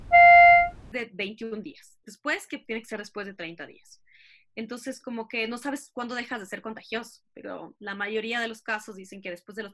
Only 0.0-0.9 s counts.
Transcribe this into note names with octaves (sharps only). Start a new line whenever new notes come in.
F5